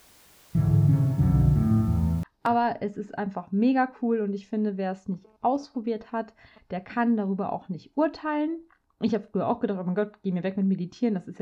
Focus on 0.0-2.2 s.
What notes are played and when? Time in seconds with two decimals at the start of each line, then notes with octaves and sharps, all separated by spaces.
0.55 G#2 D3 E3
0.89 C3 C#4
1.18 B1 F2 D3 F#3
1.56 A2
1.88 E2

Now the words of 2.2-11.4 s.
Aber es ist einfach mega cool und ich finde, wer es nicht ausprobiert hat, der kann darüber auch nicht urteilen. Ich habe früher auch gedacht, oh mein Gott, geh mir weg mit Meditieren, das ist